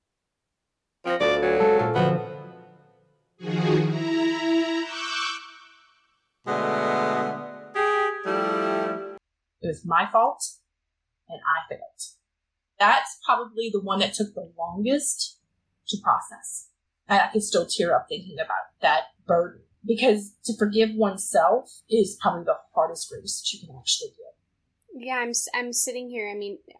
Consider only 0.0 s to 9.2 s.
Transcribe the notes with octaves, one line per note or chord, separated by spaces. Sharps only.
F3 C4 A#6 C#7 D7
D2 B3 F4 A4 D5
F#3 G#5
G#3 C4 C#4 A4
A#2 F4 A4
B2 D3 F3 B3 C4
D#3 F3 F#4 G#4
E4 A#5
C#6 D6 E6 F#6 G6
B2 D3 G#3 A3 B3
G4 G#4
F3 G3 A3 E4 G4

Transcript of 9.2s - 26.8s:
It was my fault and I failed. That's probably the one that took the longest to process. And I can still tear up thinking about that burden because to forgive oneself is probably the hardest grace that you can actually give. Yeah, I'm I'm sitting here. I mean,